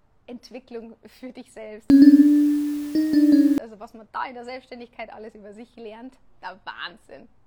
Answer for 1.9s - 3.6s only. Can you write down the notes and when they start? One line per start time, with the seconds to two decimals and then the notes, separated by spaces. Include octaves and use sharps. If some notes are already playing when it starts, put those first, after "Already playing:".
Already playing: C4 C#4
2.02 D4
2.95 D#4
3.13 D4
3.32 C#4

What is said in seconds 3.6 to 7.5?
Also was man da in der Selbstständigkeit alles über sich lernt, der Wahnsinn.